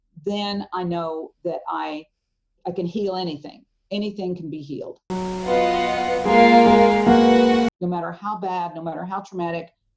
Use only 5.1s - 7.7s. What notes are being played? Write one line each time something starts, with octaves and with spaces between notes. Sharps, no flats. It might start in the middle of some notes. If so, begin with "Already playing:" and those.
Already playing: F#3
B3 F4 B4 D#5 F#5
G#3 A#3 F4 A#4 F5
G#3
A#3 F#4 B4 F#5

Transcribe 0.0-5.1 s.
then I know that I I can heal anything. Anything can be healed.